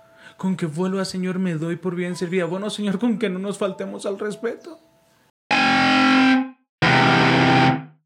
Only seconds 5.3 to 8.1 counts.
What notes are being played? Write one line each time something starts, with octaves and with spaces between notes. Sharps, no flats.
C4 G#5
E2 C3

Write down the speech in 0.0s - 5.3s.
Con que vuelva, Señor, me doy por bien servida. Bueno, Señor, con que no nos faltemos al respeto.